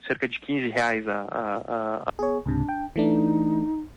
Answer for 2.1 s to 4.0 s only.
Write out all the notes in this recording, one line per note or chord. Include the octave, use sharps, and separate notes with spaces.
B3 G#4 C#5
C#2 G#2 C3 D4
G5
E3 A3 D4 D#4